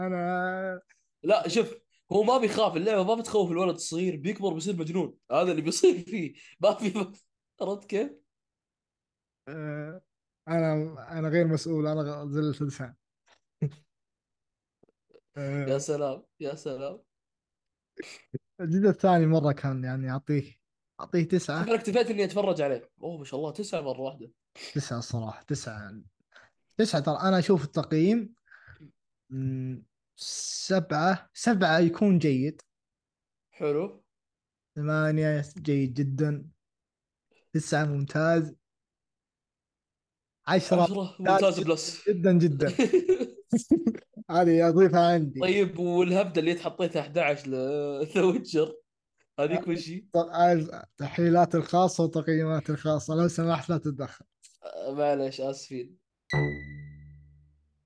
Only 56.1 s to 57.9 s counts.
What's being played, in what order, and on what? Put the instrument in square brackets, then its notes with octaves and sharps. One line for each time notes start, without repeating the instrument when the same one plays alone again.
[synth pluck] D2 B6